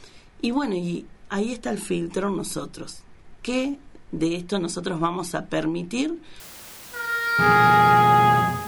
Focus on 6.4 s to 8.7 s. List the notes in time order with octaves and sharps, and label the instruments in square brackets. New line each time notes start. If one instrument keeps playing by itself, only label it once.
[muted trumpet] A#4
[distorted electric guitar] F2 B2 [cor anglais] G#4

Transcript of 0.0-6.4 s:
Y bueno, y ahí está el filtro nosotros. ¿Qué de esto nosotros vamos a permitir